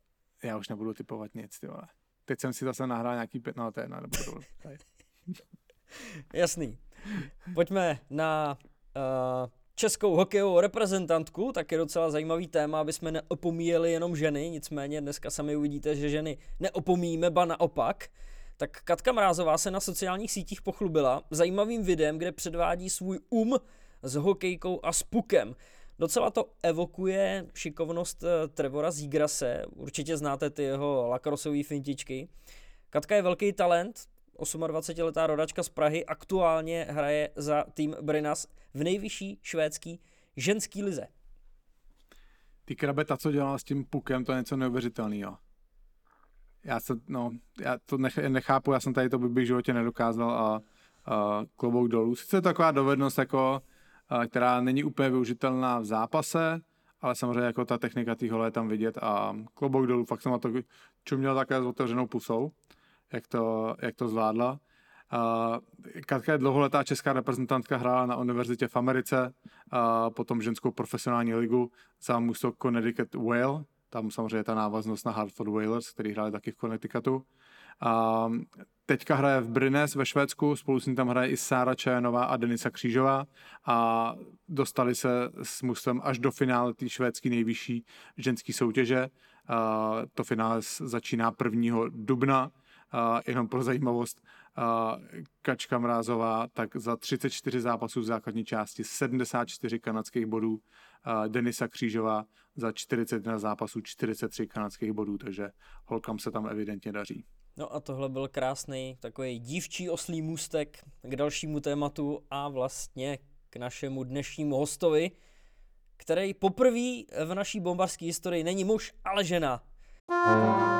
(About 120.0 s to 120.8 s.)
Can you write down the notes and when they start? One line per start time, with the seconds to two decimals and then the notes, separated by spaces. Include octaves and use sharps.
120.10 F4
120.26 A2
120.41 G3
120.57 F4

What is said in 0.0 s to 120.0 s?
já už nebudu typovat nic, ty vole. Teď jsem si zase nahrál nějaký pět, no to je, nebudu. Jasný. Pojďme na uh, českou hokejovou reprezentantku, tak je docela zajímavý téma, aby jsme neopomíjeli jenom ženy, nicméně dneska sami uvidíte, že ženy neopomíjíme, ba naopak. Tak Katka Mrázová se na sociálních sítích pochlubila zajímavým videem, kde předvádí svůj um s hokejkou a s pukem. Docela to evokuje šikovnost eh, Trevora Zígrase, určitě znáte ty jeho lakrosové fintičky. Katka je velký talent, 28-letá rodačka z Prahy, aktuálně hraje za tým Brinas v nejvyšší švédský ženský lize. Ty krabe, ta, co dělala s tím pukem, to je něco neuvěřitelného. Já, se, no, já to nech, nechápu, já jsem tady to bych v životě nedokázal a, a klobouk dolů. Sice je to taková dovednost jako která není úplně využitelná v zápase, ale samozřejmě jako ta technika té je tam vidět a klobouk dolů, fakt jsem na to čuměl také s otevřenou pusou, jak to, jak to zvládla. Uh, Katka je dlouholetá česká reprezentantka, hrála na univerzitě v Americe, uh, potom ženskou profesionální ligu za mužstvo Connecticut Whale, tam samozřejmě ta návaznost na Hartford Whalers, který hráli taky v Connecticutu. Uh, Teďka hraje v Brnes ve Švédsku, spolu s ní tam hraje i Sára Čajanová a Denisa Křížová a dostali se s mužstvem až do finále té švédské nejvyšší ženské soutěže. A to finále začíná 1. dubna. A jenom pro zajímavost, a Kačka Mrázová tak za 34 zápasů v základní části 74 kanadských bodů, a Denisa Křížová za 41 zápasů 43 kanadských bodů, takže holkám se tam evidentně daří. No a tohle byl krásný takový dívčí oslý můstek k dalšímu tématu a vlastně k našemu dnešnímu hostovi. který poprvé v naší bombarské historii není muž, ale žena.